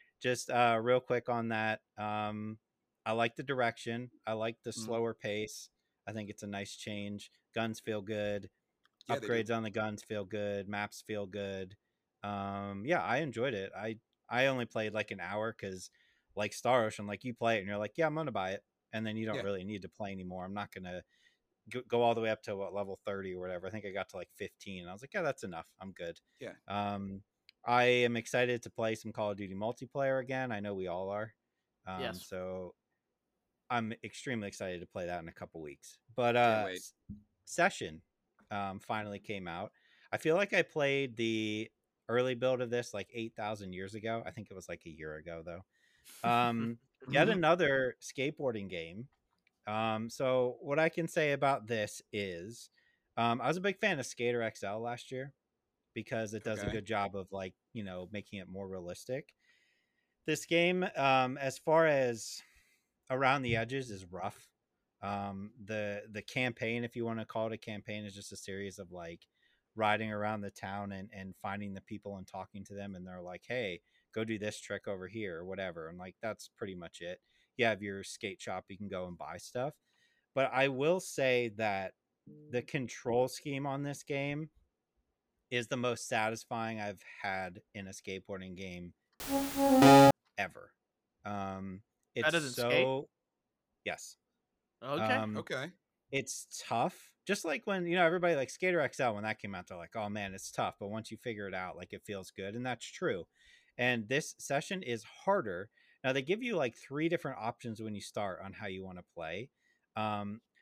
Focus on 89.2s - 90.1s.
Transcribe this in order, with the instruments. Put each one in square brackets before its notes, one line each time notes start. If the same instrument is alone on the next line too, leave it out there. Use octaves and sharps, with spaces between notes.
[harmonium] C#4
C#4
C4
[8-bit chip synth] C#3 [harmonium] C#4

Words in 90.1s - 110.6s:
ever. Um it's Better than so Skate? yes. Okay. um, Okay. it's tough. Just like when you know everybody like skater xl when that came out they're like oh man it's tough. But once you figure it out like it feels good and that's true and this session is harder. Now they give you like three different options when you start on how you want to play. Um,